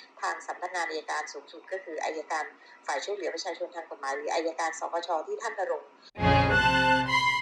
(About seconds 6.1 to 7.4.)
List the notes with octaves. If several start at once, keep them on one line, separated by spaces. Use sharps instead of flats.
A#1 F2 C#3 G#3 G#4
C3 C5 A5 F#6
B5 C6 C7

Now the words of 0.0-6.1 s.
ทางสำนักงานอัยการสูงสุดก็คืออายการฝ่ายช่วยเหลือประชาชนทางกฎหมายหรืออายการสปชที่ท่านนรง